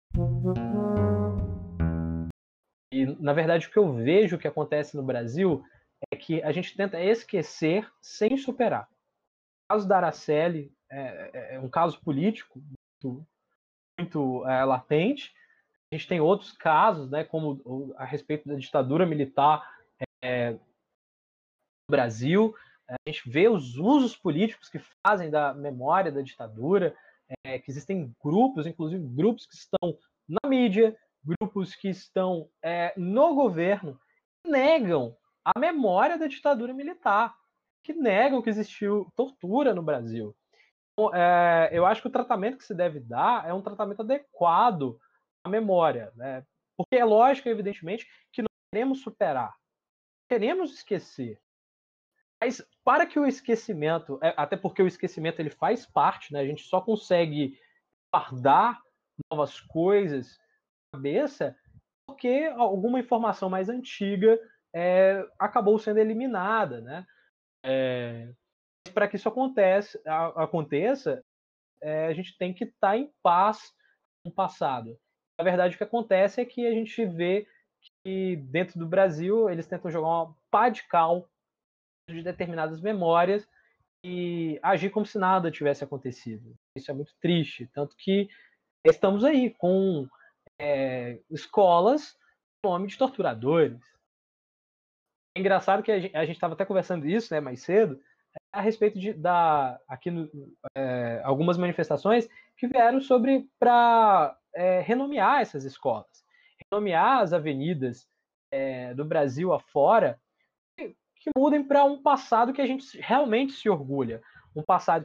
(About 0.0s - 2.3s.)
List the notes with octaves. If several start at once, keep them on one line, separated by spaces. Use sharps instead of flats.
B2 F3
F#3
A#2
G#3
G2
F2
E2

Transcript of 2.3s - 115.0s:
E, na verdade, o que eu vejo que acontece no Brasil é que a gente tenta esquecer sem superar. O caso da Araceli é, é, é um caso político muito, muito é, latente, a gente tem outros casos, né, como a respeito da ditadura militar é, no Brasil. A gente vê os usos políticos que fazem da memória da ditadura, é, que existem grupos, inclusive grupos que estão na mídia, grupos que estão é, no governo, que negam a memória da ditadura militar, que negam que existiu tortura no Brasil. Então, é, eu acho que o tratamento que se deve dar é um tratamento adequado a memória, né? Porque é lógico, evidentemente, que nós queremos superar, queremos esquecer. Mas para que o esquecimento, é, até porque o esquecimento ele faz parte, né? A gente só consegue guardar novas coisas na cabeça porque alguma informação mais antiga é, acabou sendo eliminada, né? É, para que isso aconteça, é, a gente tem que estar tá em paz com o passado. Na verdade, o que acontece é que a gente vê que dentro do Brasil eles tentam jogar uma pá de cal de determinadas memórias e agir como se nada tivesse acontecido. Isso é muito triste, tanto que estamos aí com é, escolas com nome de torturadores. Engraçado que a gente estava até conversando isso, né, mais cedo, a respeito de da aqui no, é, algumas manifestações que vieram sobre para é, renomear essas escolas, renomear as avenidas é, do Brasil afora, que, que mudem para um passado que a gente realmente se orgulha, um passado